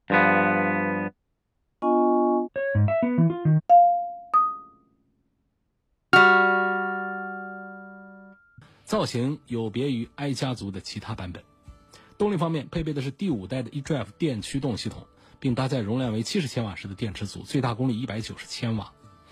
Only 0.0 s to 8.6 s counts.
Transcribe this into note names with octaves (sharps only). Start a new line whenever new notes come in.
G2 F3 B3
B3 D4 F4 D#5 G#5 C#6
C#5
G#2
E5
B3
E3
F4
D#3
F5
D#6
G3 F#4 F6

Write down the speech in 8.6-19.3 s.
造型有别于 i 家族的其他版本。动力方面配备的是第五代的 eDrive 电驱动系统，并搭载容量为七十千瓦时的电池组，最大功率一百九十千瓦，